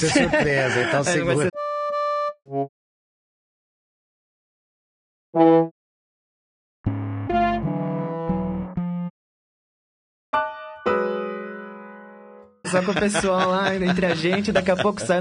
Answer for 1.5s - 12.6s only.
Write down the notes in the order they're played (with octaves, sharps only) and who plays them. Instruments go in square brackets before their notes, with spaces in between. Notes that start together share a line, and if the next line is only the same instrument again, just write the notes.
[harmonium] D5
D5
C#3
[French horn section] E3
[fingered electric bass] G#2 C#4
[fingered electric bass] G1 A3 [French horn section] F4
[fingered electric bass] D3 F#3 D4 [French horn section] E3
[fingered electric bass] D#1 F#3
F3
[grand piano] D#5 A5 D6 F#6
F#3 G#3 B4 D#6 E6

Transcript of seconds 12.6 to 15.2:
ser só com o pessoal lá, entre a gente, daqui a pouco sai.